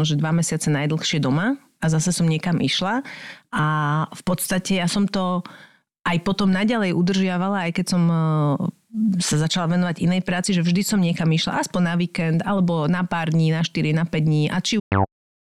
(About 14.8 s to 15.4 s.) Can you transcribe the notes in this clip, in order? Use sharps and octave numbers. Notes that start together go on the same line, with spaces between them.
G2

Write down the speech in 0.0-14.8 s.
že dva mesiace najdlhšie doma a zase som niekam išla a v podstate ja som to aj potom naďalej udržiavala, aj keď som e, sa začala venovať inej práci, že vždy som niekam išla, aspoň na víkend, alebo na pár dní, na 4, na 5 dní, a či